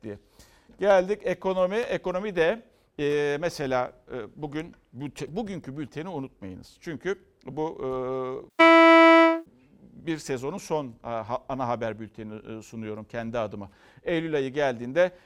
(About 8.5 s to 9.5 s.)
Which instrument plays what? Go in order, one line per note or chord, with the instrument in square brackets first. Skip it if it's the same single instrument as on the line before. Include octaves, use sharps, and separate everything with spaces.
[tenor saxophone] E4